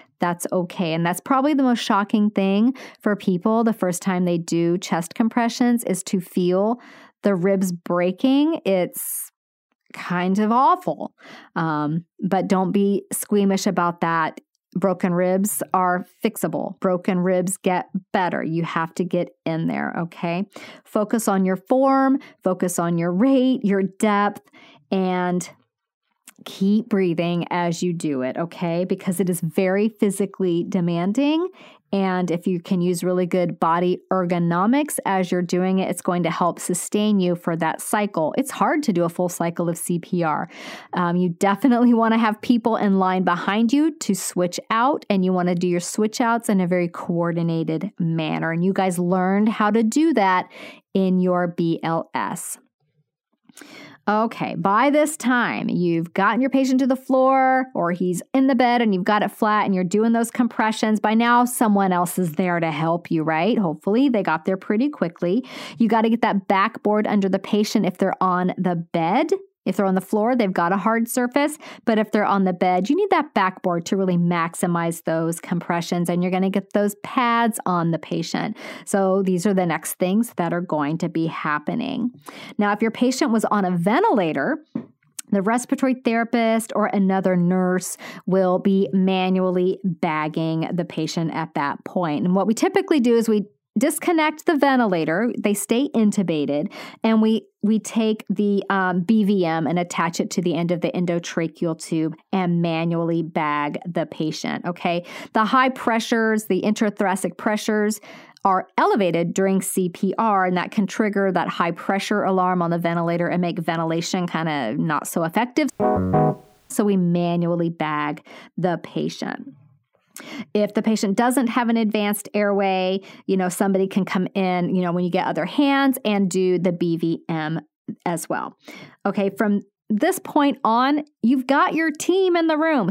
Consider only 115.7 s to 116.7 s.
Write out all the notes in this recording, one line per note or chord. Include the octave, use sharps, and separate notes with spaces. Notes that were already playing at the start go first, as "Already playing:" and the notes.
G#3 B3 D#4 F#4
F#2
D#3 G#3 B3 F#4